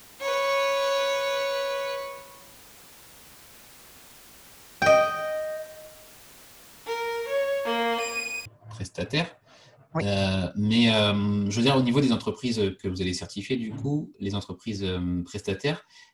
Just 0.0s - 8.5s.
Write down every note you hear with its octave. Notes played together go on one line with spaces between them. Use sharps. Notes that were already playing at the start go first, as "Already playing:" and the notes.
B4 C#5
D#5 G5
A#4
C#5
A#3
D#7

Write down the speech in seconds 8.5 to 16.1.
prestataires. mais je veux dire, au niveau des entreprises que vous allez certifier, du coup, les entreprises prestataires,